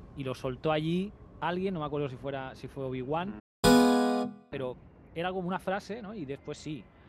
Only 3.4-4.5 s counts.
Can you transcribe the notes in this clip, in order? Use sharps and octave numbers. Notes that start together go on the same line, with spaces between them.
G#3 B3 F4 B4 G#5 D6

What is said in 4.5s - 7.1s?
pero era como una frase, ¿no? Y después sí,